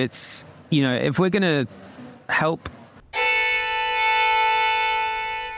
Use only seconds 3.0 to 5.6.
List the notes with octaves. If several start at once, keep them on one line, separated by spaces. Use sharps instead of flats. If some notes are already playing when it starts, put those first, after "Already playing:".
A4 B4